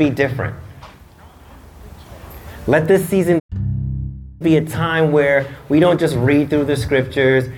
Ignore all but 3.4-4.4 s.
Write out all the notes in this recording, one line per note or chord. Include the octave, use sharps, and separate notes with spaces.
C2 G2